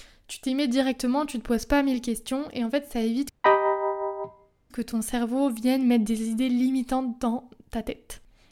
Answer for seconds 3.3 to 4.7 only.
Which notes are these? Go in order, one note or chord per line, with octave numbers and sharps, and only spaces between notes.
G4 D#5 G5 A#5 B5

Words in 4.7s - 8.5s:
que ton cerveau vienne mettre des idées limitantes dans ta tête.